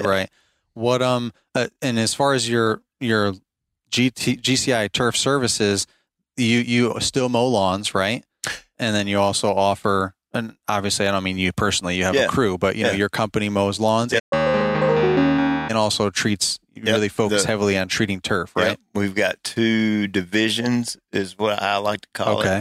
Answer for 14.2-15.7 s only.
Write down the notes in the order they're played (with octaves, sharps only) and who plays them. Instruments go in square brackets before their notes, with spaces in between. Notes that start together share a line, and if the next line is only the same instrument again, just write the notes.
[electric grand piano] D#2 [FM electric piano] C#5
[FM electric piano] C5
[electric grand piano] G#3
[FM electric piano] C5
[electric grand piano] D#3
[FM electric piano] C5
A#4
[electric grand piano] D#2
[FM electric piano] F#4
[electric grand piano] D#2 [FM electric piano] C#4
[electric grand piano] D#2